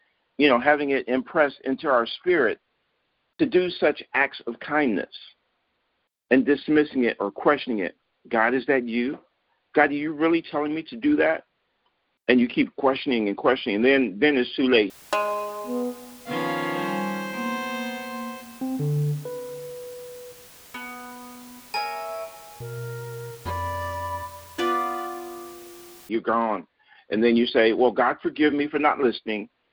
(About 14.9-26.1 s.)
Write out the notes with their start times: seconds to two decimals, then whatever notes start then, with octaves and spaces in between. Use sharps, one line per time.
15.13 G#3
15.67 B3
16.27 D#3 F3 B3 C#4 F5
16.75 G3 C5 G#5
17.31 A#3 B3 C6
18.61 C4
18.79 D3
19.25 B4
20.74 B3
21.74 A#4 C#5 E5 G#5
22.60 B2 A#4
23.45 F2 D5 B5
24.58 B3 F4 B4 D5